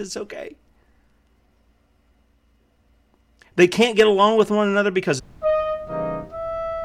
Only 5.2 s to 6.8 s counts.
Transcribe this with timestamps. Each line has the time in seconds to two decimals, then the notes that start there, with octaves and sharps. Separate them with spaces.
5.42 D#5
5.87 C#3 E3 G3 A#3 D#4 D#5
6.32 E5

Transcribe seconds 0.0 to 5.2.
it's okay. They can't get along with one another because